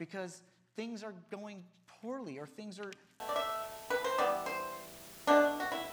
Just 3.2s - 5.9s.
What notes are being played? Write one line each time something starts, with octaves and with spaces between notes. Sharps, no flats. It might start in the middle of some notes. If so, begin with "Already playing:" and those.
Already playing: B2 A3
D5
E5
B4
C5
E3 G3 B3 D5
C5
B2 A3 D4
F#4
E4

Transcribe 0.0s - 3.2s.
Because things are going poorly or things are